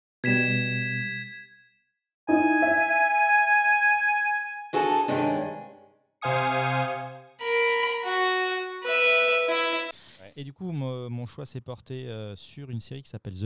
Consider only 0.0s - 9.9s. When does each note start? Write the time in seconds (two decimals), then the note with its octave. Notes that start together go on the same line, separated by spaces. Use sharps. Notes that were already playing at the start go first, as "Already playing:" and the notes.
0.24 B2 G3 G#6 B6 E7
2.28 D#4 E4 G#5
2.62 E5
4.73 D4 F#4 G#4 A4 G#5 A5
5.08 G2 C3 D#3 G#3 C#4 D4
6.21 C3 C5 F5 G#5 D#6 C#7
7.41 A#4 B5
8.05 F#4
8.84 B4 E5
9.47 E4 E5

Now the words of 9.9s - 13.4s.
Ouais. Et du coup, mo- mon choix s'est porté euh, sur une série qui s'appelle The